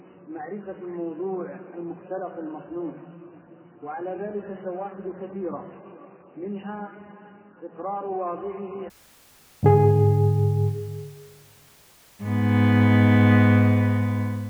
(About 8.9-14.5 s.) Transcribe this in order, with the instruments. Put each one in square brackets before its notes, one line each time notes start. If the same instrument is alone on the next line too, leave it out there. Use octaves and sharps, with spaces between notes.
[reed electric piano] G#2 D3 G#4
[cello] G#2 B3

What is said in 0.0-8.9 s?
معرفة الموضوع المختلق المصنوع وعلى ذلك شواهد كثيرة منها إقرار واضعه